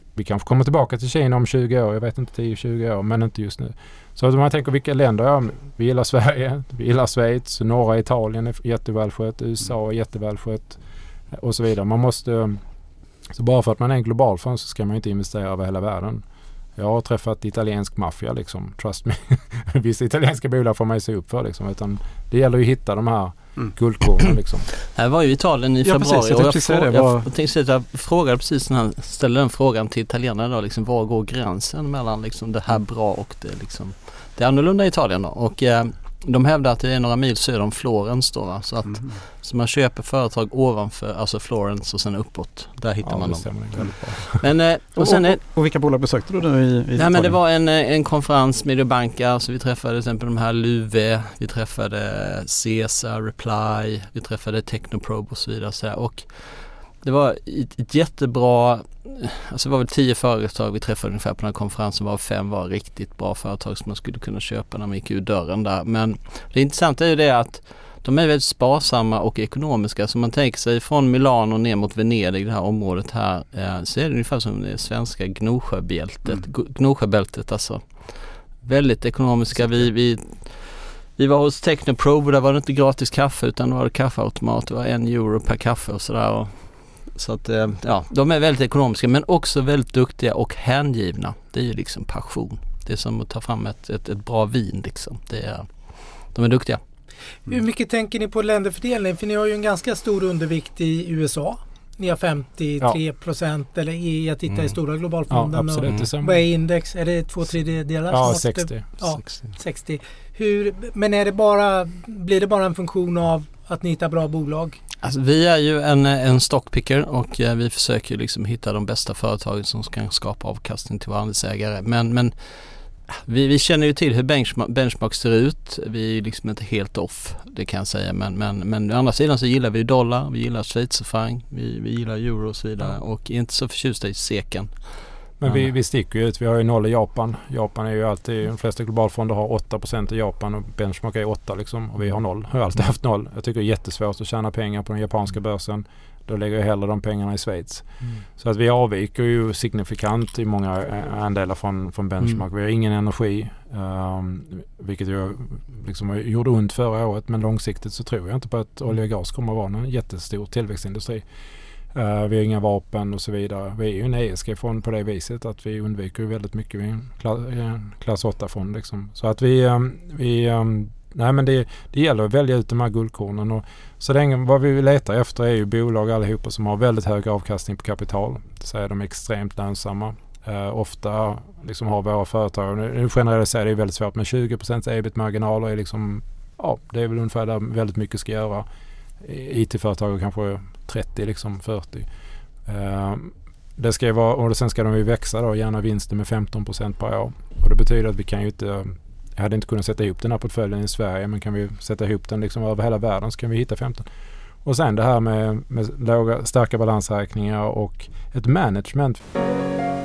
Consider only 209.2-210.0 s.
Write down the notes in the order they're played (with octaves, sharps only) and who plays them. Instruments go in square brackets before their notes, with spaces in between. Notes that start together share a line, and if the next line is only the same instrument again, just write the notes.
[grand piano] C#3 F#3 A#3 [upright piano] C#5
[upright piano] B4
C#5
F5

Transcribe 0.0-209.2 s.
Vi kanske kommer tillbaka till Kina om 20 år. Jag vet inte 10-20 år men inte just nu. Så om man tänker vilka länder, ja, vi gillar Sverige, vi gillar Schweiz, norra Italien är jättevälskött, USA är jättevälskött och så vidare. Man måste, så bara för att man är en global fond så ska man inte investera över hela världen. Jag har träffat italiensk maffia liksom, trust me. Vissa italienska bolag får man ju se upp för liksom. Utan det gäller ju att hitta de här mm. guldkornen liksom. Jag var ju i Italien i februari ja, precis, jag och jag, fråga, jag, jag, tänkte säga jag frågade precis när han ställde den frågan till italienarna då liksom, var går gränsen mellan liksom det här bra och det liksom det annorlunda i Italien då och eh, de hävdar att det är några mil söder om Florens då va? Så att mm. så man köper företag ovanför, alltså Florens och sen uppåt. Där hittar ja, man dem. Men, eh, och, sen är, och, och, vilka bolag besökte du då i, i Nej men det var en, eh, en konferens, Mediobanca, så vi träffade till exempel de här Luve, vi träffade Cesar, Reply, vi träffade Technoprobe och så vidare. Så här. Och det var ett, ett jättebra, alltså det var väl tio företag vi träffade ungefär på den här konferensen var fem var riktigt bra företag som man skulle kunna köpa när man gick ur dörren där. Men det intressanta är ju det att de är väldigt sparsamma och ekonomiska. Så man tänker sig från Milano ner mot Venedig, det här området här, eh, så är det ungefär som det svenska Gnosjöbältet. Mm. Gnosjöbältet alltså. Väldigt ekonomiska. Vi, vi, vi var hos Technoprobe där var det inte gratis kaffe utan det var kaffeautomat. Det var en euro per kaffe och sådär. Så att eh, ja, de är väldigt ekonomiska men också väldigt duktiga och hängivna. Det är ju liksom passion. Det är som att ta fram ett, ett, ett bra vin liksom. Det är, de är duktiga. Mm. Hur mycket tänker ni på länderfördelning? För ni har ju en ganska stor undervikt i USA. ni har 53 procent ja. eller i, jag tittar mm. i stora globalfonden. Ja, absolut. Och, vad är index? Är det två tredjedelar? Ja, 60. Ja, 60. 60. Hur, men är det bara, blir det bara en funktion av att ni hittar bra bolag? Alltså, vi är ju en, en stockpicker och eh, vi försöker liksom hitta de bästa företagen som kan skapa avkastning till våra andelsägare. Men, men vi, vi, känner ju till hur benchmark, benchmark ser ut. Vi är liksom inte helt off, det kan jag säga. Men, men, men å andra sidan så gillar vi dollar, vi gillar schweizerfranc, vi, vi gillar euro och så vidare och är inte så förtjusta i seken. Men vi, vi sticker ju ut. Vi har ju noll i Japan. Japan är ju alltid, de flesta globalfonder har 8% i Japan och benchmark är 8 liksom. Och vi har noll. Har alltid haft noll. Jag tycker det är jättesvårt att tjäna pengar på den japanska börsen. Då lägger jag hellre de pengarna i Schweiz. Mm. Så att vi avviker ju signifikant i många andelar från, från benchmark. Mm. Vi har ingen energi. Um, vilket jag liksom gjorde ont förra året. Men långsiktigt så tror jag inte på att olja och gas kommer att vara en jättestor tillväxtindustri. Uh, vi har inga vapen och så vidare. Vi är ju en ESG-fond på det viset att vi undviker väldigt mycket. Vi är en eh, klass, klass 8-fond liksom. Så att vi, um, vi um, nej men det, det gäller att välja ut de här guldkornen. Och så länge, vad vi letar efter är ju bolag allihopa som har väldigt hög avkastning på kapital. Så är de är extremt lönsamma. Uh, ofta liksom har våra företag, nu generaliserar det är väldigt svårt, men 20 ebit-marginaler är liksom, ja det är väl ungefär där väldigt mycket ska göra. IT-företag kanske 30, liksom 40. Eh, det ska vara, och sen ska de ju växa då, gärna vinsten med 15% per år. Och det betyder att vi kan ju inte jag hade inte kunnat sätta ihop den här portföljen i Sverige men kan vi sätta ihop den liksom över hela världen så kan vi hitta 15. Och sen det här med, med låga, starka balansräkningar och ett management.